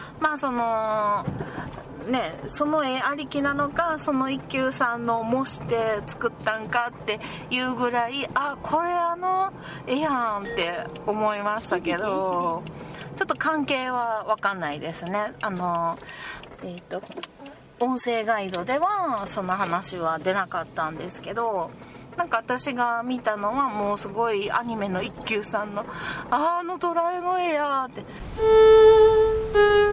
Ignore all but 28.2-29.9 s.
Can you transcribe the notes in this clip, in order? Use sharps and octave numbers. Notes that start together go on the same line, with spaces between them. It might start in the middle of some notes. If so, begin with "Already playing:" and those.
A4
G#4